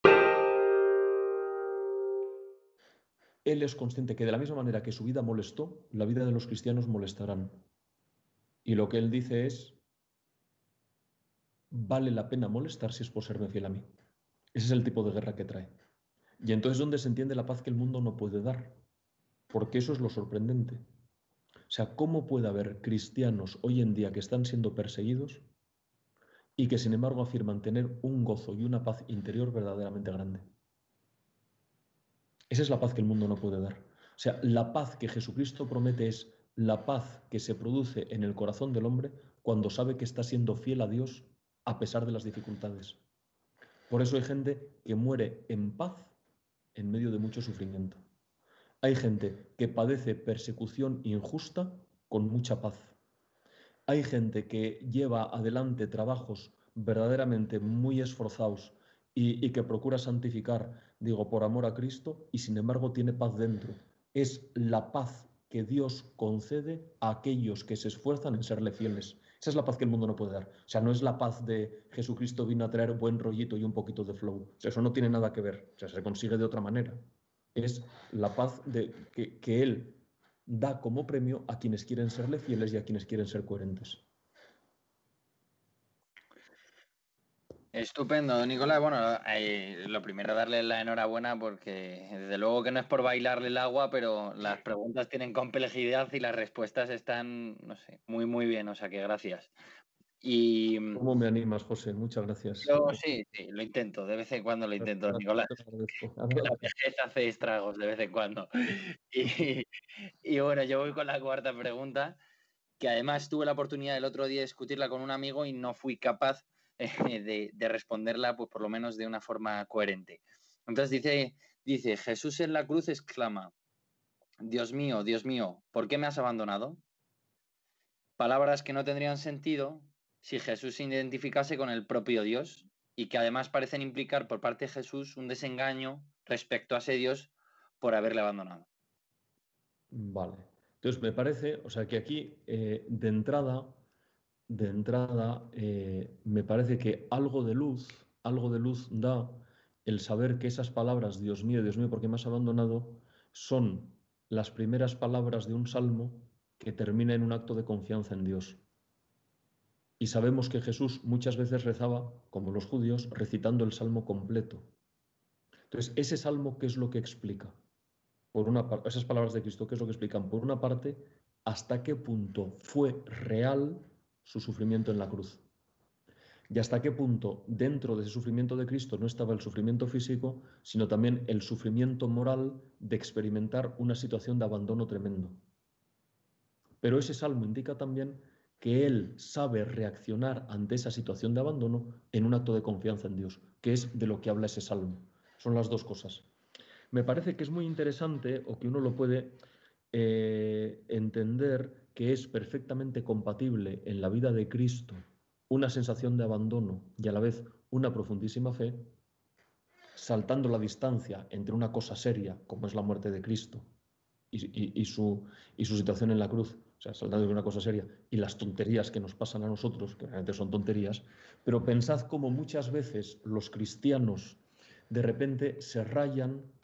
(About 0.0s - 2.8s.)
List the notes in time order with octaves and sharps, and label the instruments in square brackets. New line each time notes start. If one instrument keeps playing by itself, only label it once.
[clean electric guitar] G4 A#4 C5 D#5 G5 A5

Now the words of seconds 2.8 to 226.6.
él es consciente que de la misma manera que su vida molestó, la vida de los cristianos molestarán. Y lo que él dice es, vale la pena molestar si es por serme fiel a mí. Ese es el tipo de guerra que trae. Y entonces donde se entiende la paz que el mundo no puede dar. Porque eso es lo sorprendente. O sea, ¿cómo puede haber cristianos hoy en día que están siendo perseguidos y que sin embargo afirman tener un gozo y una paz interior verdaderamente grande? Esa es la paz que el mundo no puede dar. O sea, la paz que Jesucristo promete es la paz que se produce en el corazón del hombre cuando sabe que está siendo fiel a Dios a pesar de las dificultades. Por eso hay gente que muere en paz en medio de mucho sufrimiento. Hay gente que padece persecución injusta con mucha paz. Hay gente que lleva adelante trabajos verdaderamente muy esforzados y, que procura santificar, digo, por amor a Cristo, y sin embargo tiene paz dentro. Es la paz que Dios concede a aquellos que se esfuerzan en serle fieles. Esa es la paz que el mundo no puede dar. O sea, no es la paz de Jesucristo vino a traer buen rollito y un poquito de flow. O sea, eso no tiene nada que ver. O sea, se consigue de otra manera. Es la paz de, que, que Él da como premio a quienes quieren serle fieles y a quienes quieren ser coherentes. Estupendo, Nicolás. Bueno, eh, lo primero darle la enhorabuena porque desde luego que no es por bailarle el agua, pero las preguntas tienen complejidad y las respuestas están, no sé, muy, muy bien. O sea que gracias. Y, ¿Cómo me animas, José? Muchas gracias. Yo sí, sí, lo intento, de vez en cuando lo intento, Nicolás. La vejez hace estragos de vez en cuando. Y, y bueno, yo voy con la cuarta pregunta, que además tuve la oportunidad el otro día de discutirla con un amigo y no fui capaz de, de, responderla, pues por lo menos de una forma coherente. Entonces dice, dice, Jesús en la cruz exclama, Dios mío, Dios mío, ¿por qué me has abandonado? Palabras que no tendrían sentido si Jesús se identificase con el propio Dios y que además parecen implicar por parte de Jesús un desengaño respecto a ese Dios por haberle abandonado. Vale. Entonces me parece, o sea que aquí eh, de entrada, de entrada, eh, me parece que algo de luz, algo de luz da el saber que esas palabras, Dios mío, Dios mío, ¿por qué me has abandonado? son las primeras palabras de un salmo que termina en un acto de confianza en Dios. Y sabemos que Jesús muchas veces rezaba, como los judíos, recitando el salmo completo. Entonces, ese salmo, ¿qué es lo que explica? Por una esas palabras de Cristo, ¿qué es lo que explican? Por una parte, hasta qué punto fue real su sufrimiento en la cruz. Y hasta qué punto dentro de ese sufrimiento de Cristo no estaba el sufrimiento físico, sino también el sufrimiento moral de experimentar una situación de abandono tremendo. Pero ese salmo indica también que él sabe reaccionar ante esa situación de abandono en un acto de confianza en Dios, que es de lo que habla ese salmo. Son las dos cosas. Me parece que es muy interesante o que uno lo puede eh, entender que es perfectamente compatible en la vida de Cristo una sensación de abandono y a la vez una profundísima fe, saltando la distancia entre una cosa seria como es la muerte de Cristo y, su, su situación en la cruz, o sea, saltando de una cosa seria, y las tonterías que nos pasan a nosotros, que realmente son tonterías, pero pensad cómo muchas veces los cristianos de repente se rayan